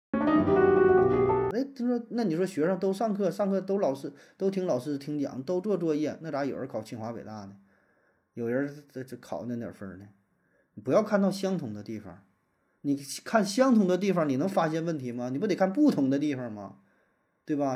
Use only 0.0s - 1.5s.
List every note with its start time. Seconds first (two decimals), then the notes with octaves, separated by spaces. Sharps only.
0.14 C#4
0.21 D4
0.27 D#4
0.35 G1 F#2 D#3 E4
0.47 G4
0.56 F#4
0.77 F#4
0.89 F#4
0.97 B1 B2 G4
1.13 G#4
1.29 A4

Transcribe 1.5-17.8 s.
那他说，那你说学生都上课，上课都老师都听老师听讲，都做作业，那咋有人考清华北大呢？有人这这考那点分呢？你不要看到相同的地方，你看相同的地方，你能发现问题吗？你不得看不同的地方吗？对吧？